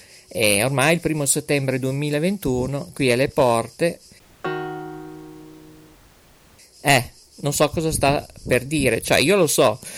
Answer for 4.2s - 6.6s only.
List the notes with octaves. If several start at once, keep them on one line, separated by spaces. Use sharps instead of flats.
D#3 F#4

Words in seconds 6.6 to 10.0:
eh, non so cosa sta per dire, cioè io lo so,